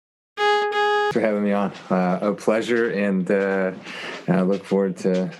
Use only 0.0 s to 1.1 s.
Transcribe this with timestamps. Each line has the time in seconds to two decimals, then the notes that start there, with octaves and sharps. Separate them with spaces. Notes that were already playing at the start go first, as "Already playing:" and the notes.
0.38 G#4
0.73 G#4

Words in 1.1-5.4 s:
for having me on. Uh, a pleasure, and uh, I look forward to,